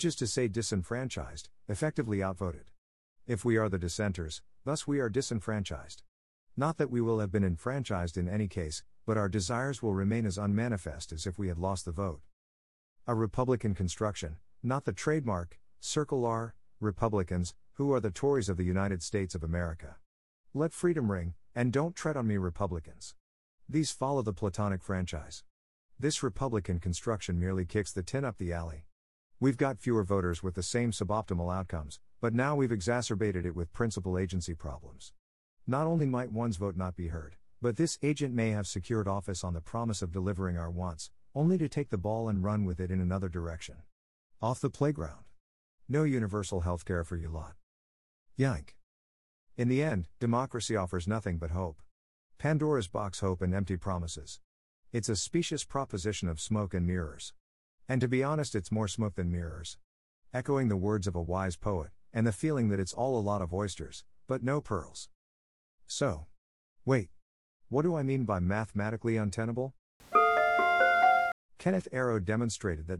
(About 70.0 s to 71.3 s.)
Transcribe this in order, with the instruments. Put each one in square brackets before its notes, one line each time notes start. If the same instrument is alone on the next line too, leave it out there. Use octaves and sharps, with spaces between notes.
[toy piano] A4 [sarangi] F5
[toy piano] D#5
F#4
C5
F#5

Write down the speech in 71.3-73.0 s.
Kenneth Arrow demonstrated that